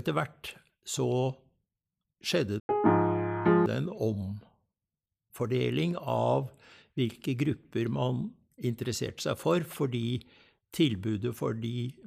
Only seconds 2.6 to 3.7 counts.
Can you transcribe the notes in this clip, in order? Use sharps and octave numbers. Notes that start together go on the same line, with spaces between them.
G#4
G#2 F3 G#3
F3 G#3